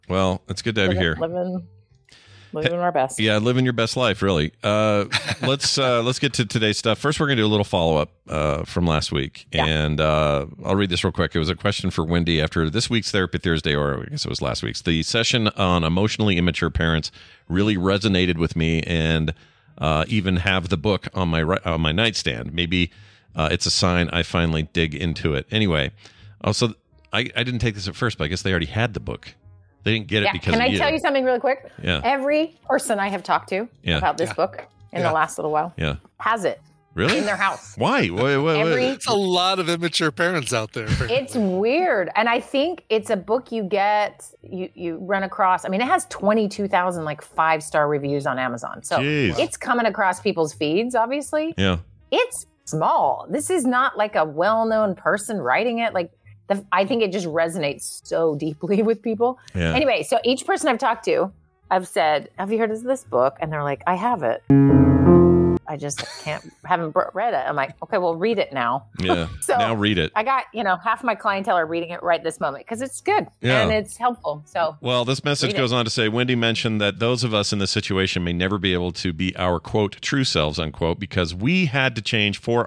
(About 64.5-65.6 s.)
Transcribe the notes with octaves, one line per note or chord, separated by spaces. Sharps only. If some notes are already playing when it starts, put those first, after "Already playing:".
Already playing: C#3
F1
F3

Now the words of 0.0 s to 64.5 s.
Well, it's good to have you here. Living, living our best. Yeah, living your best life, really. Uh, let's uh, let's get to today's stuff. First, we're going to do a little follow up uh, from last week, and uh, I'll read this real quick. It was a question for Wendi after this week's Therapy Thursday, or I guess it was last week's. The session on emotionally immature parents really resonated with me, and uh, even have the book on my on my nightstand. Maybe uh, it's a sign I finally dig into it. Anyway, also I, I didn't take this at first, but I guess they already had the book. They didn't get it Yeah. because Can of I tell you something really quick? Yeah. Every person I have talked to Yeah. about this Yeah. book in Yeah. the last little while Yeah. has it Really? in their house. Why? Wait, wait, wait. Every- It's a lot of immature parents out there. It's weird, and I think it's a book you get you you run across. I mean, it has twenty two thousand like five star reviews on Amazon, so Jeez. it's coming across people's feeds. Obviously, Yeah. it's small. This is not like a well known person writing it. Like, the, I think it just resonates so deeply with people. Yeah. Anyway, so each person I've talked to, I've said, "Have you heard of this book?" And they're like, "I have it.